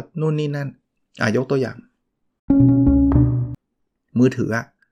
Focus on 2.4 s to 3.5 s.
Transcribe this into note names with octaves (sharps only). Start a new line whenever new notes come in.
C#4
B2
C#4
C#2 C#4
B2 D4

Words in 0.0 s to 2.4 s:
นู่นนี่นั่นอะยกตัวอย่าง